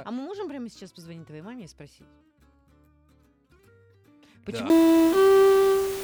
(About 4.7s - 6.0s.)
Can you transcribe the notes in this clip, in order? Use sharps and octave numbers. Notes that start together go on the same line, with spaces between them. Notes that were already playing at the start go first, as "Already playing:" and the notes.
Already playing: E4
G4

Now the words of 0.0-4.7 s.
А мы можем прямо сейчас позвонить твоей маме и спросить? Почему